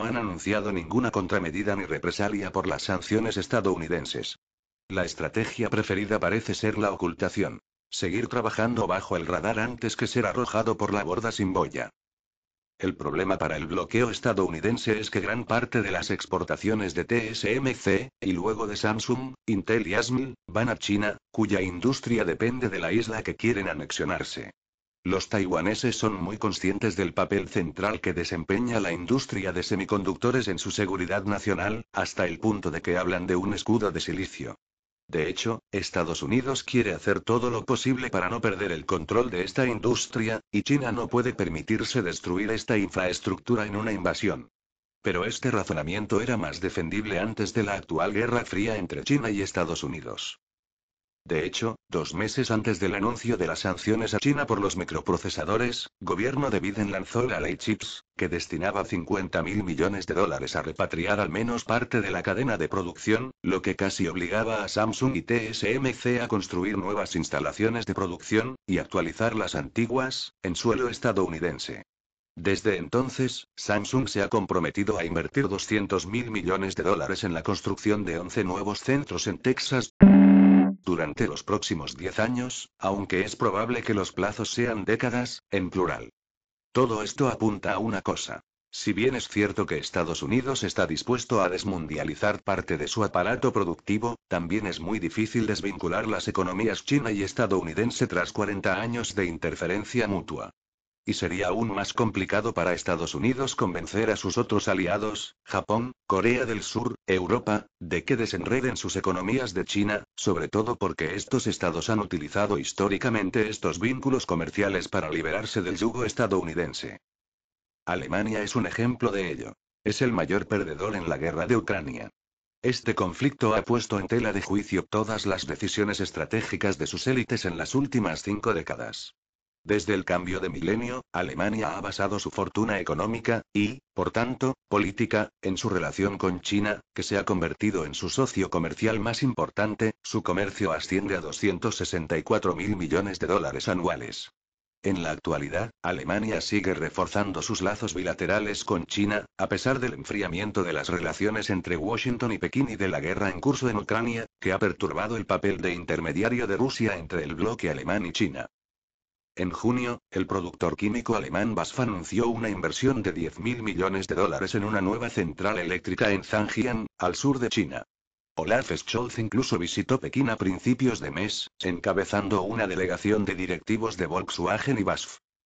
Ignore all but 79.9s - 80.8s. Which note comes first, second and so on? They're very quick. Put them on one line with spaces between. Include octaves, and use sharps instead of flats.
G3 B3 A#3 C#4